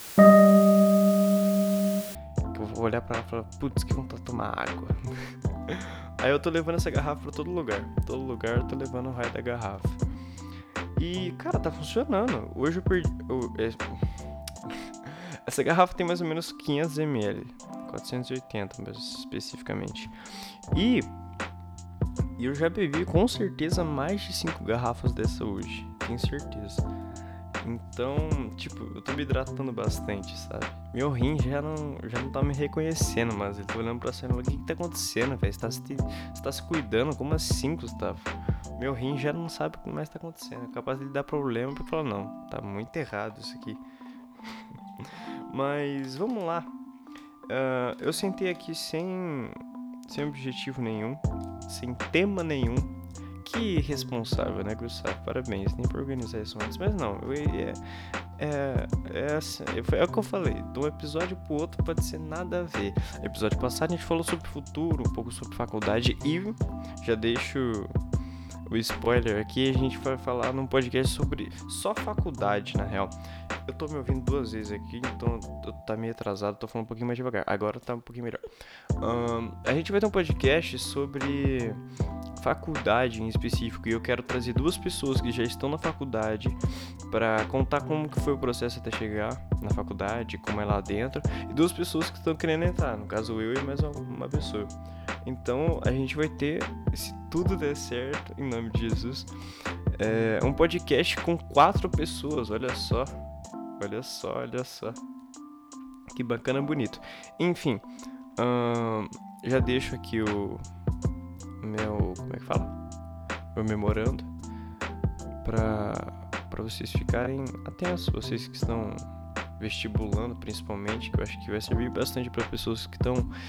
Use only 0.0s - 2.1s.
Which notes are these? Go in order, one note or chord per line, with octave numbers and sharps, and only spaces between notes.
G3 D#5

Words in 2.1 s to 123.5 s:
que eu vou olhar pra ela e falar, putz, que vontade de tomar água. Aí eu tô levando essa garrafa pra todo lugar. Todo lugar eu tô levando o raio da garrafa. E, cara, tá funcionando. Hoje eu perdi. Eu. Essa garrafa tem mais ou menos 500 ml. 480, mais especificamente. E e eu já bebi com certeza mais de 5 garrafas dessa hoje. Tenho certeza. Então, tipo, eu tô me hidratando bastante, sabe? Meu rim já não, já não tá me reconhecendo, mas ele tá olhando pra cima e o que que tá acontecendo, velho? Você, tá se, você tá se cuidando? Como assim, Gustavo? Meu rim já não sabe o que mais tá acontecendo. É capaz de dar problema pra falar, não, tá muito errado isso aqui. mas, vamos lá. Uh, eu sentei aqui sem, sem objetivo nenhum sem tema nenhum. Que responsável, né, Gustavo? Parabéns, nem por organizar isso antes. Mas não, eu, é, é, é, assim, é o que eu falei. De um episódio pro outro pode ser nada a ver. Episódio passado a gente falou sobre futuro, um pouco sobre faculdade e já deixo o spoiler aqui. A gente vai falar num podcast sobre só faculdade, na real. eu tô me ouvindo duas vezes aqui, então tá meio atrasado, tô falando um pouquinho mais devagar. Agora tá um pouquinho melhor. Um, a gente vai ter um podcast sobre faculdade em específico e eu quero trazer duas pessoas que já estão na faculdade para contar como que foi o processo até chegar na faculdade, como é lá dentro, e duas pessoas que estão querendo entrar, no caso eu e mais uma pessoa. Então a gente vai ter, se tudo der certo, em nome de Jesus, é, um podcast com quatro pessoas, olha só. Olha só, olha só. Que bacana, bonito. Enfim, hum, já deixo aqui o meu. Como é que fala? Meu memorando. Pra, pra vocês ficarem atentos, vocês que estão vestibulando principalmente, que eu acho que vai servir bastante para pessoas que estão